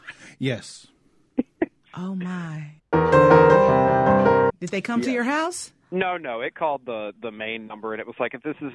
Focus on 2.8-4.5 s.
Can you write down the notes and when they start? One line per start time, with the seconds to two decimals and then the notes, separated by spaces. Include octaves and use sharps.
2.93 E2 A#4
3.12 D3 C5
3.30 E2 A#4
3.50 G3 C5
3.68 C3
3.87 C3
4.06 G2 C5
4.25 G2 A#4